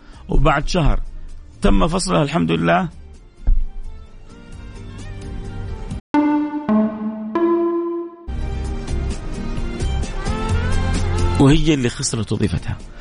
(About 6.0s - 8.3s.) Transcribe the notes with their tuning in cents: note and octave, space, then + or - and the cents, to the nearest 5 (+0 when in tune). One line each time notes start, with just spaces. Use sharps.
D4 +30
A3 -20
F4 -40